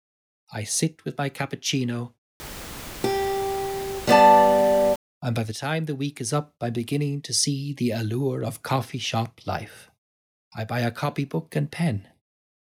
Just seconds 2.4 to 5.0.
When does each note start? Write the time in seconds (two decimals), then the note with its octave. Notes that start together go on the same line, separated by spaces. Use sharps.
3.04 G4
4.07 G3 B3 D5 A5